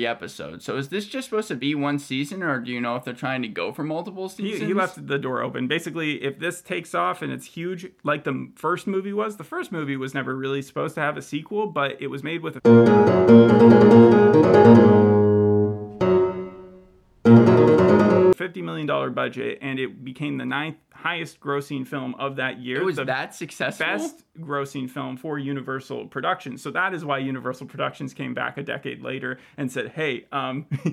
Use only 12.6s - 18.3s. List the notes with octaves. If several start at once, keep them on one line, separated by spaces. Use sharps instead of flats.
A#2 A#3
G#2 G#3
F#2 F#3
A#2 A#3
G#2 G#3
A#2 A#3
G#2 G#3
G#2 G#3
A#2 A#3
G#2 G#3
D#3
F#2 F#3
G#2 G#3
A#2 A#3
G#2 G#3
F#2 F#3
A#2 A#3
G#2 G#3
F#2 F#3
D#3
D#3
F#2 F#3
G#2 G#3
G#2 G#3
F#3